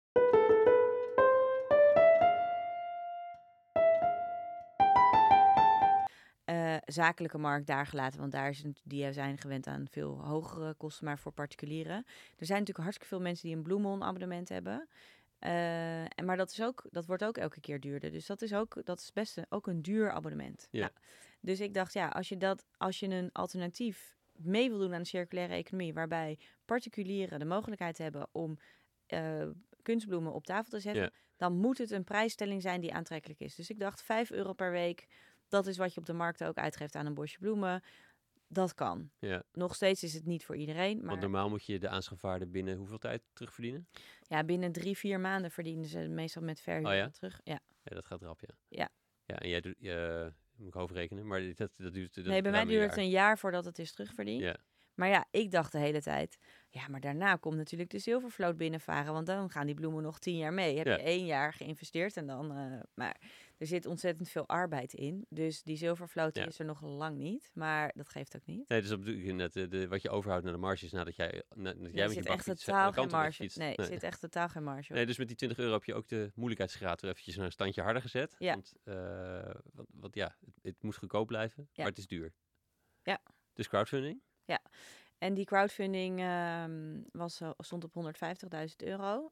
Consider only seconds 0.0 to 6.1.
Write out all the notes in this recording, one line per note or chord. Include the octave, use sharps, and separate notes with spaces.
B4
A4
A4
B4
C5
D5
E5
F5
E5
F5
G5
B5
A5
G5
A5
G5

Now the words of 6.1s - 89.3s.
Eh, zakelijke markt daar gelaten, want daar is het, die zijn gewend aan veel hogere kosten, maar voor particulieren. Er zijn natuurlijk hartstikke veel mensen die een Bloemon abonnement hebben. Eh, en maar dat, is ook, dat wordt ook elke keer duurder. Dus dat is ook, dat is best een, ook een duur abonnement. Ja. Nou, dus ik dacht, ja, als je, dat, als je een alternatief mee wil doen aan de circulaire economie, waarbij particulieren de mogelijkheid hebben om eh, kunstbloemen op tafel te zetten, Ja. dan moet het een prijsstelling zijn die aantrekkelijk is. Dus ik dacht, 5 euro per week, dat is wat je op de markt ook uitgeeft aan een bosje bloemen. Dat kan. Ja, Nog steeds is het niet voor iedereen, maar want normaal moet je de aanschafwaarde binnen hoeveel tijd terugverdienen? ja, binnen drie, vier maanden verdienen ze meestal met verhuur Oh ja? terug. Ja. Ja, dat gaat rap, ja. Ja. Ja, en jij doet, moet ik hoofdrekenen, maar dat, dat duurt... Dat nee, bij mij duurt het een jaar voordat het is terugverdiend. Ja, Maar ja, ik dacht de hele tijd, ja, maar daarna komt natuurlijk de zilvervloot binnenvaren, want dan gaan die bloemen nog tien jaar mee. Heb Ja. je één jaar geïnvesteerd en dan, eh, maar er zit ontzettend veel arbeid in, dus die zilvervloot Ja. is er nog lang niet, maar dat geeft ook niet. nee, dus dat bedoel net, de, de, wat je overhoudt naar de marges nadat jij, na, nadat jij met je echt totaal geen marge. Nee, er zit echt totaal geen marge. op. Nee, dus met die 20 euro heb je ook de moeilijkheidsgraad er eventjes naar een standje harder gezet. Ja. Want, eh, want, want ja, het, het moet goedkoop blijven, Ja. maar het is duur. Ja. Dus crowdfunding? En die crowdfunding ehm, was, eh, stond op 150.000 euro.